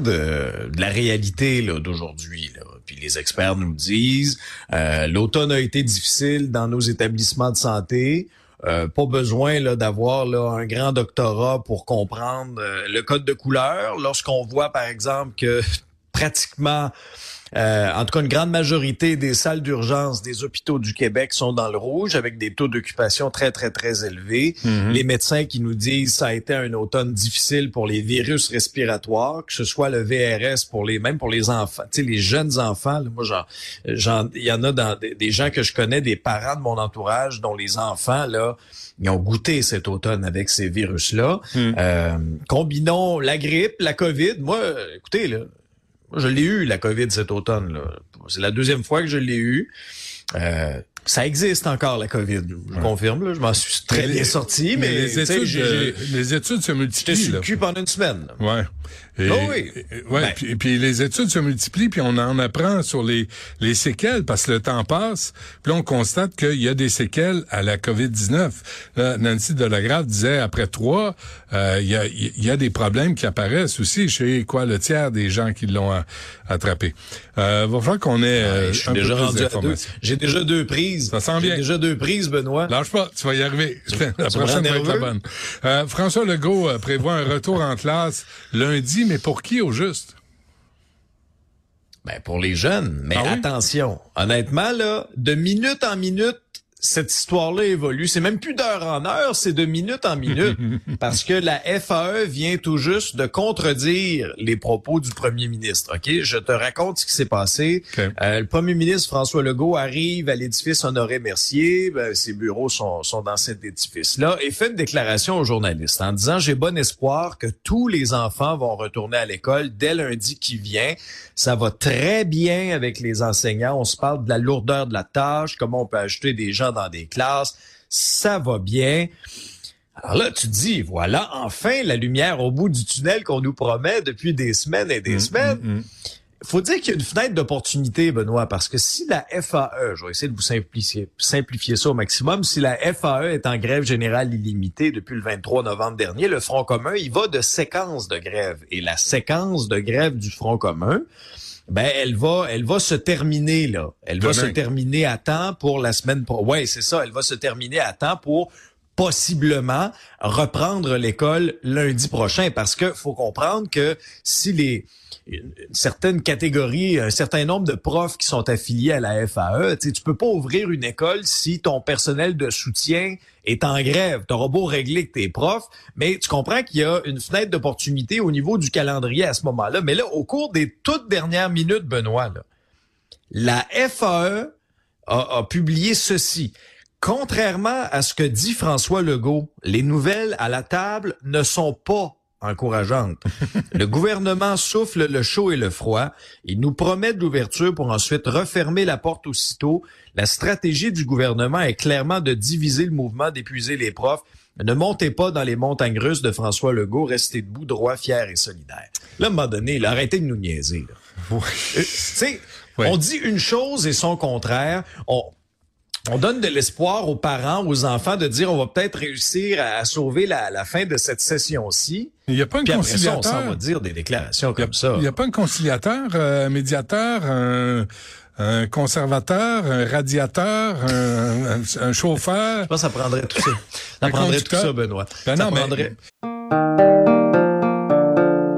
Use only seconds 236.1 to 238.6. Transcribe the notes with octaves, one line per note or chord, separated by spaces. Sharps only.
A#3
D#3
G3
A#3
F3
A#3
D3
F3